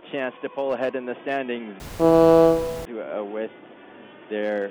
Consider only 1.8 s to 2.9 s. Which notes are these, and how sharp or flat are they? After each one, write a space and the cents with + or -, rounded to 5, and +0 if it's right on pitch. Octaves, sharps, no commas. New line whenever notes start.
E3 -5